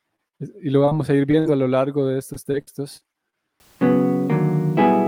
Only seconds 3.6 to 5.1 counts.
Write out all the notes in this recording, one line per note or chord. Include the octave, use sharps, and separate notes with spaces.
C#3 F#3 B3
D#2 D3 F#3 A#3
B1 B2 G3 B3 E4 G#4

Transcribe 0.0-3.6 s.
y lo vamos a ir viendo a lo largo de estos textos.